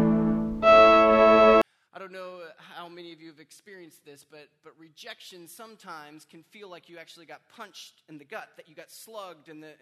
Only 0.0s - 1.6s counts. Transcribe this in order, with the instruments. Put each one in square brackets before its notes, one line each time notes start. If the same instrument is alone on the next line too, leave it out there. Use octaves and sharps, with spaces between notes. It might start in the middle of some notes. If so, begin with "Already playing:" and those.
Already playing: [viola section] E3 A3 D4
[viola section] A3 E4 A4 C#5 [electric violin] E5
[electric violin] E5